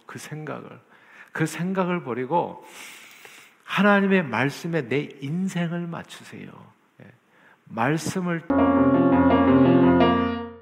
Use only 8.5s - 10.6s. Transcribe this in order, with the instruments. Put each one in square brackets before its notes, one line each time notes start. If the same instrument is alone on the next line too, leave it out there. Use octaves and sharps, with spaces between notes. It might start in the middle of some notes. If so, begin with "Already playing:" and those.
Already playing: [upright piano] F2 [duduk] C#4
[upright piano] A#3
C3
F3
F2
A#3
C3
F3
F2
A#3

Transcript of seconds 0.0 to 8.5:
그 생각을. 그 생각을 버리고 하나님의 말씀에 내 인생을 맞추세요. 예. 말씀을